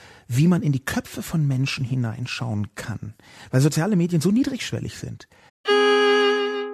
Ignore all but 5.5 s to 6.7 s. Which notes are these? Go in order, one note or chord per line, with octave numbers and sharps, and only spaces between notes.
C4 G#4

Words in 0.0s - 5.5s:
wie man in die Köpfe von Menschen hineinschauen kann. Weil soziale Medien so niedrigschwellig sind.